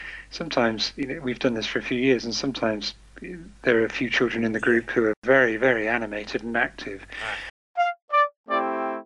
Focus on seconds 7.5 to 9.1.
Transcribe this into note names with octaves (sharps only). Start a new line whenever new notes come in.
F5
D5
A3 C4 E4 G4 D5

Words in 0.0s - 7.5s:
sometimes you know we've done this for a few years, and sometimes there are a few children in the group who are very very animated and active.